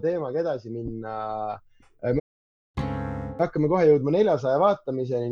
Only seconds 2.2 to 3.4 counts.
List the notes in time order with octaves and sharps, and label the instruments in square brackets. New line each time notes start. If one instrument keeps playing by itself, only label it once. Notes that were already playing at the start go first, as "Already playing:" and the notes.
[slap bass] C#2 C#3 [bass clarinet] G2 [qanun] A3 C4 C#4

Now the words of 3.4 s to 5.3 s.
hakkame kohe jõudma neljasaja vaatamiseni,